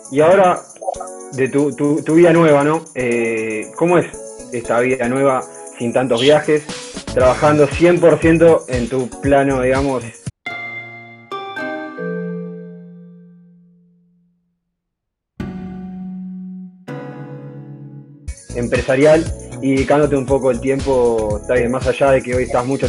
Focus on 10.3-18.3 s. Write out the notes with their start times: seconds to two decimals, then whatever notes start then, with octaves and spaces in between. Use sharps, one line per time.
10.46 A#2 F5 C7
11.32 G4 D6
11.56 C4 D#4 A5 G6
11.97 F3 A4 B4
15.40 F#3
16.88 C#2 D3 E3 B3 C#4